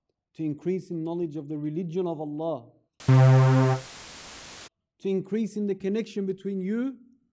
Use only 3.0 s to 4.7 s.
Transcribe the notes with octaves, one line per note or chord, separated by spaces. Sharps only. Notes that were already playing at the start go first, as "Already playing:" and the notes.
C3